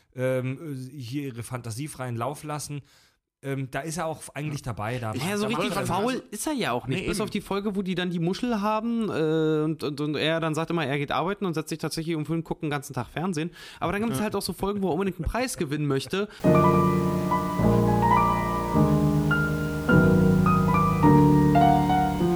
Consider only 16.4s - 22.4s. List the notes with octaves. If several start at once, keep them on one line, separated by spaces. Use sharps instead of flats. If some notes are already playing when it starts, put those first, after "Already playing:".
F#2 D3 F3 A#3 D4 D#5
D6
B5
D6
B5
A#1 A#2 G#3
G#5
A#5
B5
D6
D#2 D3 G#3
F6
G#1 F#2 D#3 F#3 B3 F6
D#6
B5
D6
D2 D3 F#3 A#3 A#5
F5
F#5
F#5
F3